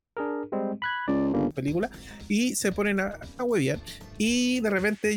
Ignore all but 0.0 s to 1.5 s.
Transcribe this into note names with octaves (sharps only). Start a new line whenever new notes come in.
D4 G#4 A#4
G3 G#3 C4
B5 F#6 G#6
C#2 D5
G1 C#3 G3 A#3